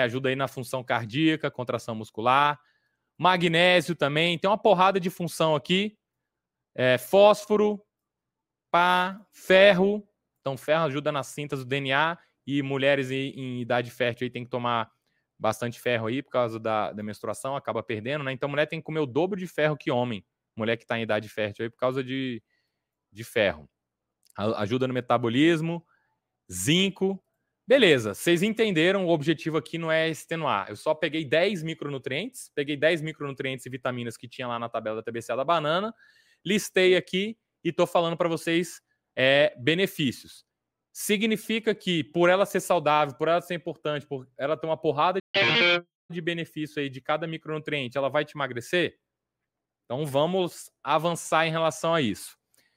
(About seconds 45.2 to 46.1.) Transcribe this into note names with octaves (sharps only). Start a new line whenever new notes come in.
G3
A#2
D#3
A#3
F3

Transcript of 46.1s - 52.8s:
de benefício aí de cada micronutriente, ela vai te emagrecer? Então vamos avançar em relação a isso.